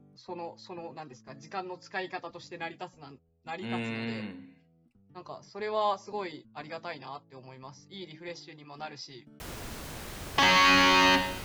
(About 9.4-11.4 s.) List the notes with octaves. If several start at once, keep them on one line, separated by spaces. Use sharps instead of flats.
F#3 C#4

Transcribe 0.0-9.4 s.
その、その、なんですか、時間の使い方として成り立つなん、成り立つのうで、んなんか、それはすごいありがたいなって思います。いいリフレッシュにもなるし。